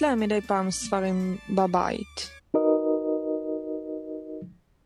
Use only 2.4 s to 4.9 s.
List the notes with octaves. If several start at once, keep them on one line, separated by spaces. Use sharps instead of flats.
D#4 F#4 A#4 B4 D#5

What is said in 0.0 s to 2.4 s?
להם מדי פעם ספרים בבית.